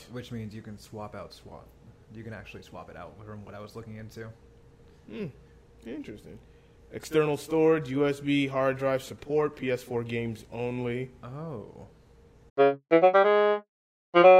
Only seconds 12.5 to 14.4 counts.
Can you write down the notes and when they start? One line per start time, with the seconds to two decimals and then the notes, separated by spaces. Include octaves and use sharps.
12.59 C#3
12.92 E3
13.02 F#3
13.14 G3
13.24 G#3
14.15 F3
14.24 F#3